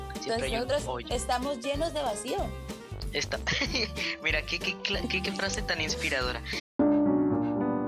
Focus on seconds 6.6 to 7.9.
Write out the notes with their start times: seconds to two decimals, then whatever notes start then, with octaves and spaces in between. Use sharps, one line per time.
6.79 C#2 D4
7.05 B2 F#3 C#4
7.30 A#2
7.56 G3 B3